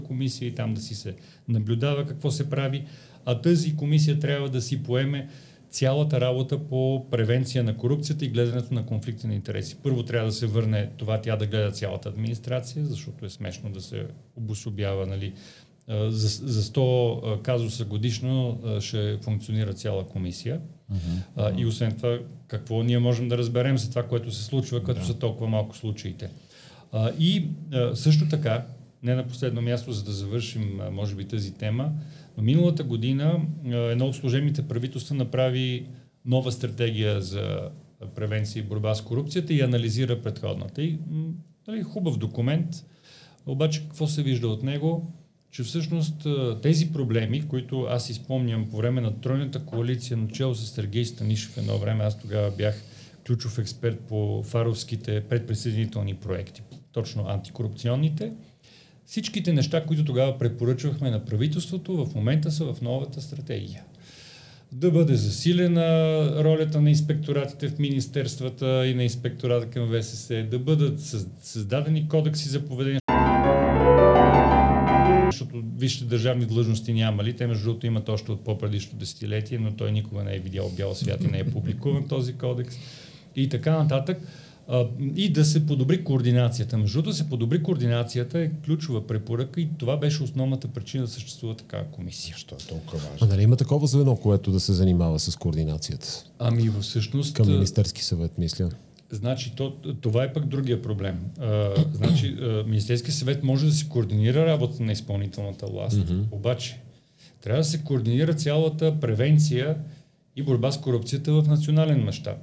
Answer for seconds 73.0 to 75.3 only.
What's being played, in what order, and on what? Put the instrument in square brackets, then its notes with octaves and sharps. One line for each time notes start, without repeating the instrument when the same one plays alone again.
[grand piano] C#2 A5
C#2 G5
C#3 C#5
C#2
A4
C#3 B4
F#3 D5
C#2 F#5
G5
C#2 A5
C#2 G5
C#2
C#2 G5
F#3 G5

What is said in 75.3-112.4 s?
защото вижте държавни длъжности няма ли. Те между другото имат още от по-предишно десетилетие, но той никога не е видял бял свят и не е публикуван този кодекс. И така нататък и да се подобри координацията. Между да се подобри координацията е ключова препоръка и това беше основната причина да съществува такава комисия. Що е толкова важно? А нали има такова звено, което да се занимава с координацията? Ами всъщност... Към Министерски съвет, мисля. Значи, то, това е пък другия проблем. А, значи, Министерски съвет може да си координира работа на изпълнителната власт, mm-hmm. обаче трябва да се координира цялата превенция и борба с корупцията в национален мащаб.